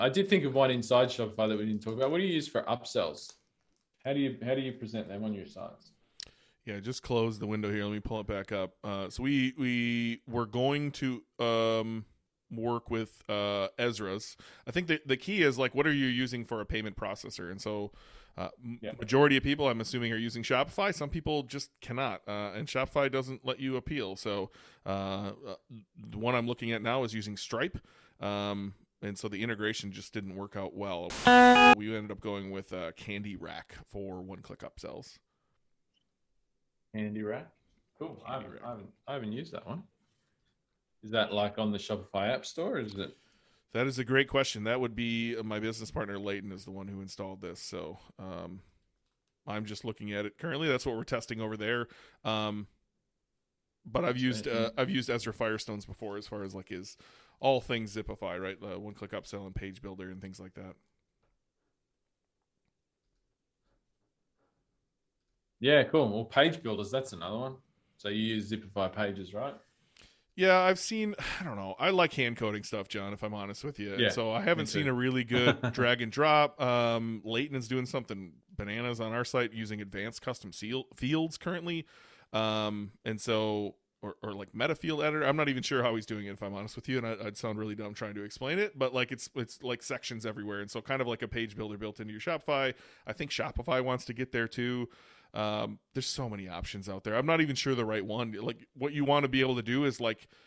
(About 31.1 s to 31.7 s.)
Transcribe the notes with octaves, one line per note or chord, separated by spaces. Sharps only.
B3
G#4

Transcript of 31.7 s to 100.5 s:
We ended up going with uh, Candy Rack for one-click upsells. Candy Rack, cool. Candy I, haven't, Rack. I, haven't, I haven't used that one. Is that like on the Shopify App Store? is it? That is a great question. That would be my business partner Leighton is the one who installed this. So um, I'm just looking at it currently. That's what we're testing over there. Um, but I've used uh, I've used Ezra Firestone's before as far as like his all things Zipify, right? Uh, one click upsell and page builder and things like that. Yeah, cool. Well, page builders, that's another one. So you use Zipify pages, right? Yeah, I've seen. I don't know. I like hand coding stuff, John. If I'm honest with you, yeah, so I haven't seen a really good drag and drop. Um, Leighton is doing something bananas on our site using advanced custom seal fields currently, um, and so or, or like meta field editor. I'm not even sure how he's doing it. If I'm honest with you, and I, would sound really dumb trying to explain it, but like it's it's like sections everywhere, and so kind of like a page builder built into your Shopify. I think Shopify wants to get there too. Um, there's so many options out there. I'm not even sure the right one. Like what you want to be able to do is like